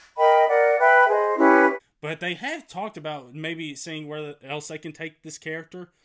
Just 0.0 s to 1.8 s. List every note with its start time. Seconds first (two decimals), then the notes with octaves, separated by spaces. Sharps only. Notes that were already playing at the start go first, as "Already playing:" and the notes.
0.17 A#4 D#5 G5 B5
0.47 A#4 D5 F#5
0.78 B4 E5 G5 B5
1.07 G#4 C5 D#5
1.36 C#4 E4 G4 B4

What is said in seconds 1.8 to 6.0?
but they have talked about maybe seeing where else they can take this character.